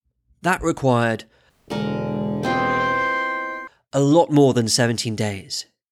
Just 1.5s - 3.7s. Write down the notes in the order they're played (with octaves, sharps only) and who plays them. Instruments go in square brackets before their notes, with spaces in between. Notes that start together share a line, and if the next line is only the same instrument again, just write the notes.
[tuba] E1 [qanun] D3 A#4 [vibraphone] G#3
[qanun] B3 C4 F4 [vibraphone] E4 C5 D#5 [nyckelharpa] G5 C6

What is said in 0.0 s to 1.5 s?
That required